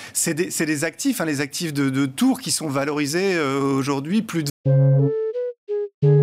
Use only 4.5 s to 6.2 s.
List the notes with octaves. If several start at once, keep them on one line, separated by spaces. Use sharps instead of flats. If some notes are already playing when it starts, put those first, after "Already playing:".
C#3 C5
A4
B4
G#4
D3 G#4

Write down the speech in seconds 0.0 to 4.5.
C'est des, actifs, hein, les actifs de, de Tours qui sont valorisés aujourd'hui plus de